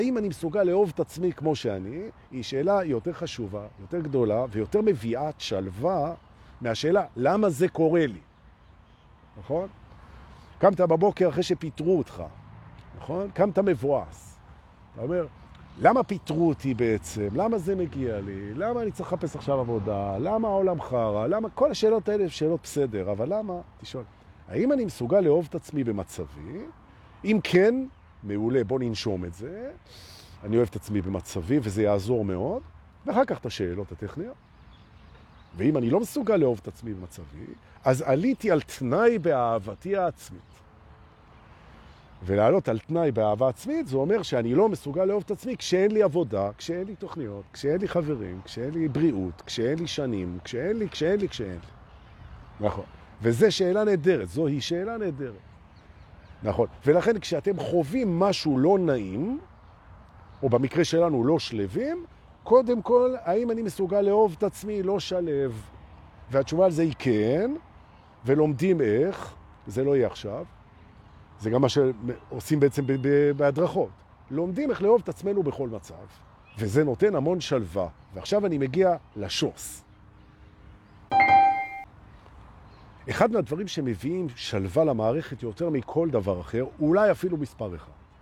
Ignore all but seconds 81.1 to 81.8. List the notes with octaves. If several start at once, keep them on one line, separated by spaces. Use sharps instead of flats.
G5
C7
G5